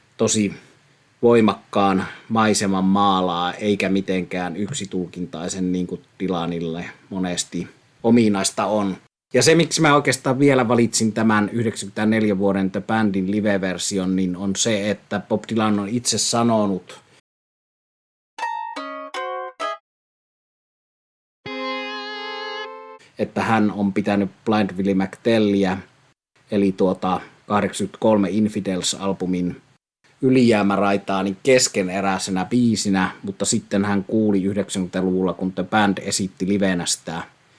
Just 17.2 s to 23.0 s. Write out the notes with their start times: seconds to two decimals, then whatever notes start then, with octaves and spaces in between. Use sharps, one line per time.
18.39 A5 A#5
18.76 C#4 D#5
19.14 F#4 C5
19.60 G#4 D#5 E5
21.46 C4 G#4 C5
22.12 A4 C5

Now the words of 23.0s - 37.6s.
että hän on pitänyt Blind Willie McTellia, eli tuota 83 Infidels-albumin ylijäämäraitaa niin keskeneräisenä biisinä, mutta sitten hän kuuli 90-luvulla, kun The Band esitti livenä sitä,